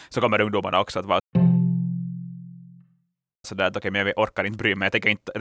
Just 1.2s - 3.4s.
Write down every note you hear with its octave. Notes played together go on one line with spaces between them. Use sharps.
C3 F3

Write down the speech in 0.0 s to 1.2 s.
så kommer ungdomarna också att vara